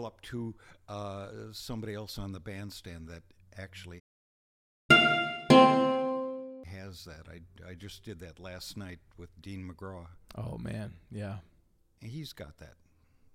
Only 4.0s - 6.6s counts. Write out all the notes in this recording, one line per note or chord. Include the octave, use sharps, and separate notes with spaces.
F5
C4